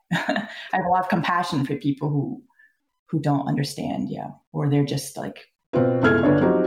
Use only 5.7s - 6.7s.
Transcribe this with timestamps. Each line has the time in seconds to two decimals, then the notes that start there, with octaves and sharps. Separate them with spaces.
5.73 B2 C4 F4 B4
6.02 G1 C#2 E4 A4 F6 G#6
6.23 G1 D3 B3 D4 C#5
6.41 F3 F#3 C4 D#4 F#4 G4